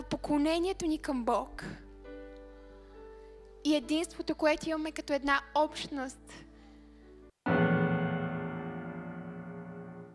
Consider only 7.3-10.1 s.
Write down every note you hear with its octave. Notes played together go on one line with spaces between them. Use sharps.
A#1 E2 A2 B3